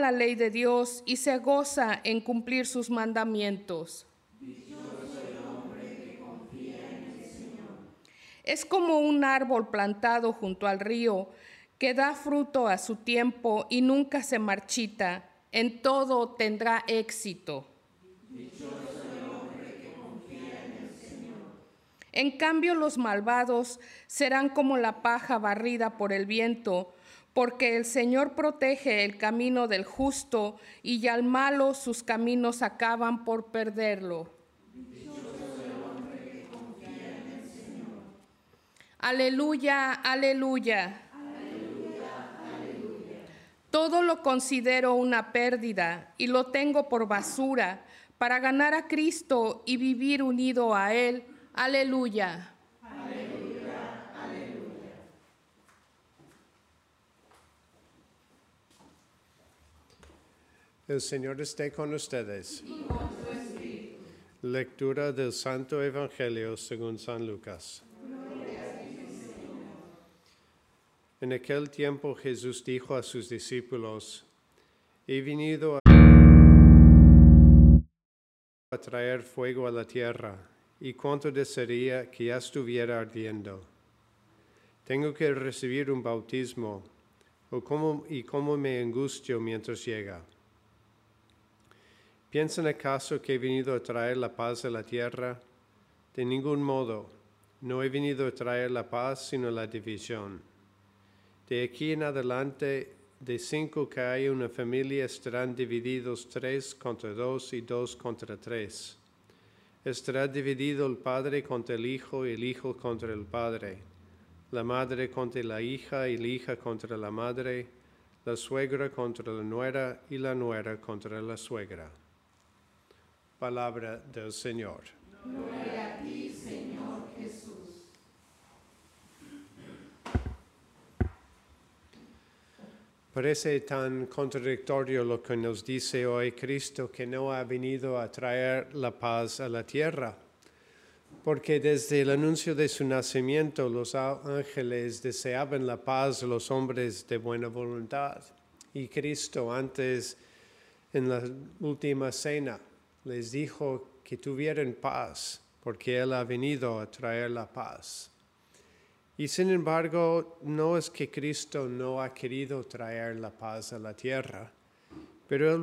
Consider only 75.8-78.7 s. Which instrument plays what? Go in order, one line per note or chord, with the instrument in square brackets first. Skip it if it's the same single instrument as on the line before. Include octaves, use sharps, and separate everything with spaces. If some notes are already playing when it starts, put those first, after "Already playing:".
[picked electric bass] A#1 D#2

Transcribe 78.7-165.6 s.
a traer fuego a la tierra, y cuánto desearía que ya estuviera ardiendo. Tengo que recibir un bautismo, o cómo, y cómo me angustio mientras llega. ¿Piensan acaso que he venido a traer la paz a la tierra? De ningún modo. No he venido a traer la paz, sino la división. De aquí en adelante, de cinco que hay una familia, estarán divididos tres contra dos y dos contra tres. Estará dividido el padre contra el hijo y el hijo contra el padre, la madre contra la hija y la hija contra la madre, la suegra contra la nuera y la nuera contra la suegra. Palabra del Señor. Parece tan contradictorio lo que nos dice hoy Cristo que no ha venido a traer la paz a la tierra, porque desde el anuncio de su nacimiento los ángeles deseaban la paz a los hombres de buena voluntad. Y Cristo antes, en la última cena, les dijo que tuvieran paz, porque Él ha venido a traer la paz. Y sin embargo, no es que Cristo no ha querido traer la paz a la tierra, pero Él